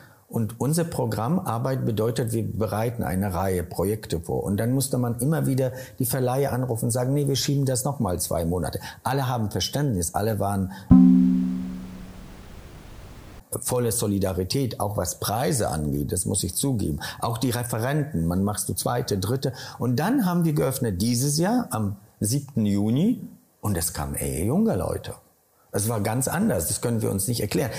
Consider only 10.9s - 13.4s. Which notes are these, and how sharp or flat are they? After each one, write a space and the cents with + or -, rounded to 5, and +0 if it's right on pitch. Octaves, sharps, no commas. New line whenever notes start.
F#3 +0 C4 -35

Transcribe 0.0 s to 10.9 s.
Und unsere Programmarbeit bedeutet, wir bereiten eine Reihe Projekte vor. Und dann musste man immer wieder die Verleihe anrufen und sagen, nee, wir schieben das nochmal zwei Monate. Alle haben Verständnis, alle waren